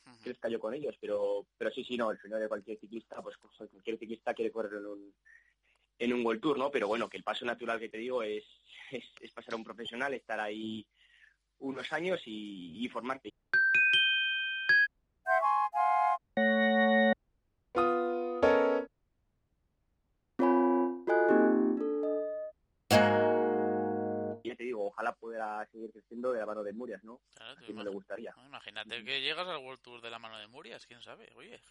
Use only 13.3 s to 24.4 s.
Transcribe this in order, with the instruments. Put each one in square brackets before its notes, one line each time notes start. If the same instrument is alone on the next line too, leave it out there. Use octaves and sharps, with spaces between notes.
[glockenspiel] G6
D#7
G7
G#6
[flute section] E5 F#5 C6 G6
G#5 C6 C#6
F5 F#5 G#5 C6
[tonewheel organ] A3 C#5 F#5 A#6
[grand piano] B3 F4 D#6
B3 C#4 A4 A#4 C#5 D#5
[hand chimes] C4 F4 A#4 C#5 G#5 B5
F4 F#4 A4 D#5 G#5 F#6
A#3 C4 D#4 F4 G4
D4 A4
D#5
[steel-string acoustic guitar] G#2 F3 G#3 A#3 F#4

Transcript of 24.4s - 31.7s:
Ya te digo, ojalá pueda seguir creciendo de la mano de Murias, ¿no? Claro, me le gustaría. imagínate que llegas al World Tour de la mano de Murias, quién sabe, oye.